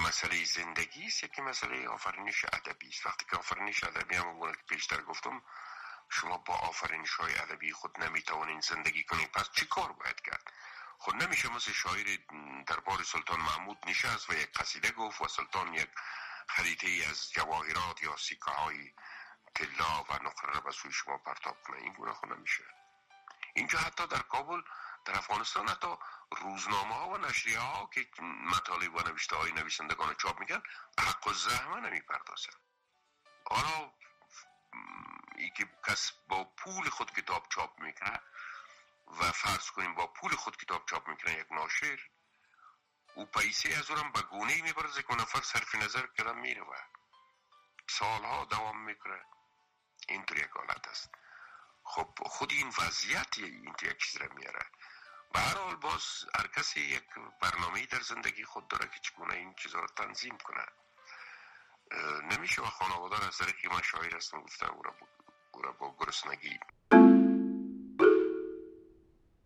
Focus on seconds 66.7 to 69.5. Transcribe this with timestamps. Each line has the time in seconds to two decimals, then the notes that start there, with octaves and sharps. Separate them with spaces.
66.91 G#3 A#3 C4 E4 F4 A4
67.99 E4 F#4 G#4 A4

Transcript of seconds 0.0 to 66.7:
مسئله زندگی است یکی مسئله آفرینش ادبی است. وقتی که آفرینش ادبی هم که پیشتر گفتم شما با آفرینش های ادبی خود نمی‌توانین زندگی کنید. پس چی کار باید کرد؟ خود نمیشه مثل شاعر دربار سلطان محمود نشست و یک قصیده گفت و سلطان یک خریطه از جواهرات یا سیکه های طلا و نقره به سوی شما پرتاب کنه. این گونه خود نمیشه. اینجا حتی در کابل در افغانستان حتی روزنامه ها و نشریه ها که مطالب و نوشته های نویسندگان چاپ میگن حق و زحمه نمی‌پردازن. حالا ای که کس با پول خود کتاب چاپ می‌کنه و فرض کنیم با پول خود کتاب چاپ می‌کنه یک ناشر او پیسه از اونم به گونه میبرزه که نفر صرف نظر کردن میره و سالها دوام می‌کنه اینطور یک حالت است. خب خود این وضعیت این یک چیز را میاره. به هر حال باز هر کسی یک برنامه در زندگی خود داره که چگونه این چیزا رو تنظیم کنه. نمیشه و خانواده از طریق من شاعر هستم گفته او را, را با گرسنگی